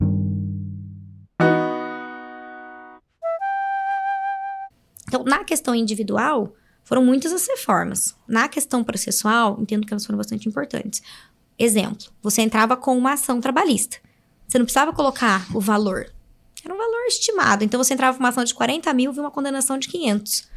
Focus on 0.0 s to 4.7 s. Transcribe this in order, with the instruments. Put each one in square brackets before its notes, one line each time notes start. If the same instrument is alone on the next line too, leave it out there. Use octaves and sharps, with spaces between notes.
[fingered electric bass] G2 D#3
[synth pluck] E3 [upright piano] B3 D#4 F#4
[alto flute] E5
G5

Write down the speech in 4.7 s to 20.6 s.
Então, na questão individual, foram muitas as reformas. Na questão processual, entendo que elas foram bastante importantes. Exemplo, você entrava com uma ação trabalhista. Você não precisava colocar o valor. Era um valor estimado. Então, você entrava com uma ação de 40 mil e uma condenação de 500.